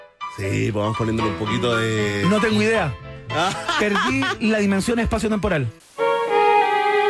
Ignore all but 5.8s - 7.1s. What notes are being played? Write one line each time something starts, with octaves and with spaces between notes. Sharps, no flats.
A#4 C#5
G#4 A#4
G4 G#4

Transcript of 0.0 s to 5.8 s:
Sí, pues vamos poniéndole un poquito de. No tengo idea. Perdí la dimensión espacio-temporal.